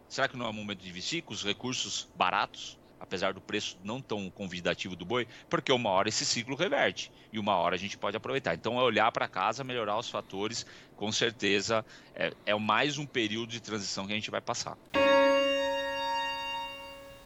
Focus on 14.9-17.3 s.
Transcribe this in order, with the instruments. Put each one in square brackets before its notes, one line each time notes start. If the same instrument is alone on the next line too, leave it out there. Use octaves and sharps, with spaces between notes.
[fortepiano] C#4 [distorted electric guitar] A#5